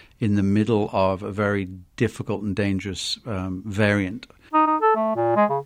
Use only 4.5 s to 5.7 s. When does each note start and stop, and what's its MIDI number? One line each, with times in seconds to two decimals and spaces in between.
4.53 4.64 63
4.67 4.76 63
4.82 4.92 69
4.96 5.15 57
5.16 5.32 46
5.36 5.45 56
5.50 5.58 49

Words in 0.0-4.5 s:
in the middle of a very difficult and dangerous um, variant.